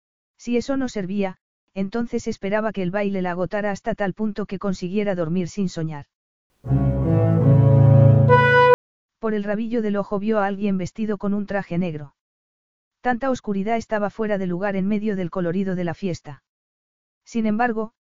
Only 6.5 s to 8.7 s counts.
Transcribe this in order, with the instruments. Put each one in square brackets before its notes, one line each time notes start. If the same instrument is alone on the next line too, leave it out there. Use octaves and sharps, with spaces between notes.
[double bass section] C2 C#3
A2 E3
E2 A2 C#3
[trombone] B4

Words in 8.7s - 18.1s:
Por el rabillo del ojo vio a alguien vestido con un traje negro. Tanta oscuridad estaba fuera de lugar en medio del colorido de la fiesta. Sin embargo,